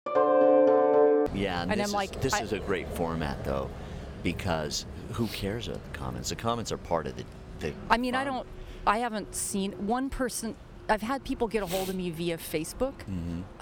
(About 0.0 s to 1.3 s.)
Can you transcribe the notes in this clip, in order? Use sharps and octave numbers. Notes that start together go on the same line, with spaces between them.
D5
D3 C5
D3
D3
D3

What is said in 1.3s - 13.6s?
Yeah, and, And this, I'm is, like, this I- is a great format though, because who cares about the comments? The comments are part of the. the I mean, I don't, I haven't seen one person. I've had people get a hold of me via Facebook, Mm-hmm.